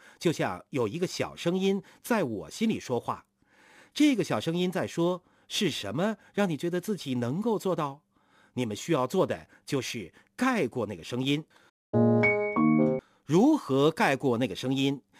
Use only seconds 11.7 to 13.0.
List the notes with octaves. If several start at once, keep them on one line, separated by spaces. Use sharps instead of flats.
A#2 G#3
C#7
D#3 A#3 C#6
C3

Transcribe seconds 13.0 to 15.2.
如何盖过那个声音？